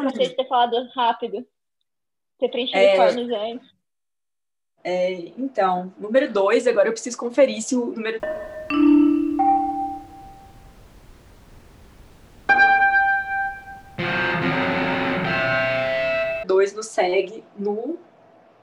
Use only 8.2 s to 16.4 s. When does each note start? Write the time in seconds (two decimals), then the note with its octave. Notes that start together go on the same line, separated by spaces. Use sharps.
8.23 D#5
8.70 D4 E4
9.39 G5
12.49 G5
13.99 F3 F#4
14.42 F2 F#3
15.25 E5 G5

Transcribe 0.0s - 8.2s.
vocês ter falado rápido. Ter preenchido é... formas antes. É, então, número dois, agora eu preciso conferir se o número